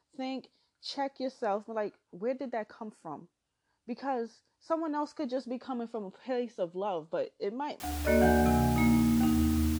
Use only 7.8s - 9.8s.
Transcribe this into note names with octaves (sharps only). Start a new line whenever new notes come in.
D2
A#3 F#4 A4 D5 D#5
D2 E3 F#5 G#5 G6
C3 G#5
A#3 D#4
D#2 D#4